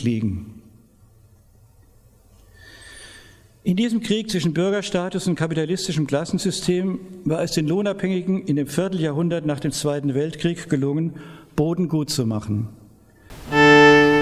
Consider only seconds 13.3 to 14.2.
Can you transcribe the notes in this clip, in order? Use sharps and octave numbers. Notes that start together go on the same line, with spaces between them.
D3 A4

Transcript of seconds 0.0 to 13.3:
liegen. In diesem Krieg zwischen Bürgerstatus und kapitalistischem Klassensystem war es den Lohnabhängigen in dem Vierteljahrhundert nach dem Zweiten Weltkrieg gelungen, Boden gut zu machen.